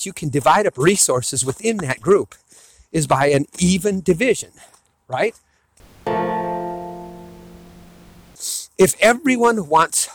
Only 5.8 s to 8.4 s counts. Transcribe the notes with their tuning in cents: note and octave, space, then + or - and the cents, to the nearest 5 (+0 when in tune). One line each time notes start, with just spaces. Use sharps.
F3 +0 A3 +0 A#4 +0